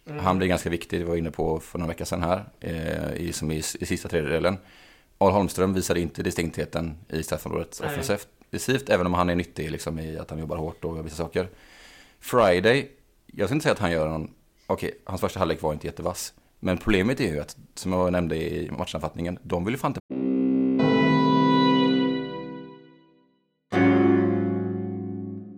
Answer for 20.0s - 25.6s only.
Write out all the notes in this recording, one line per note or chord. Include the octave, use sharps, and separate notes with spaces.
C2
D#3 A3 B4
G#2 F#3 C#4 F4